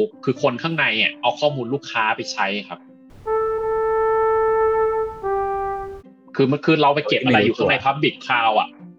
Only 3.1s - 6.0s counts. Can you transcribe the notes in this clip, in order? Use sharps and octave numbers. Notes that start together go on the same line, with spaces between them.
A4
A4
G4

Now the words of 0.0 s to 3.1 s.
คือคนข้างในอะเอาข้อมูลลูกค้าไปใช้ครับ